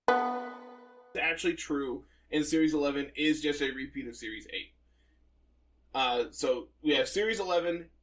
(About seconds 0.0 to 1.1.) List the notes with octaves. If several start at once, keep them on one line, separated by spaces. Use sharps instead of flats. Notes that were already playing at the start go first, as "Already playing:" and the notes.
B3